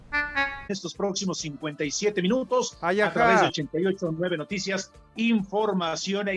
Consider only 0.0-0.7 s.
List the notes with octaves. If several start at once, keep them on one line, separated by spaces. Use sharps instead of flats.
D4
C#4